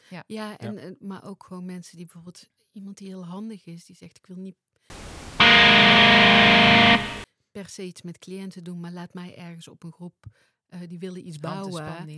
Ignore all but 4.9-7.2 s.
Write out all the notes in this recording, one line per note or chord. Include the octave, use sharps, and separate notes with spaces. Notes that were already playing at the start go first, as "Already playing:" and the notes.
G#3 A#3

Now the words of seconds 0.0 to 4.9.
ja, en, en- maar ook gewoon mensen die bijvoorbeeld iemand die heel handig is, die zegt: Ik wil niet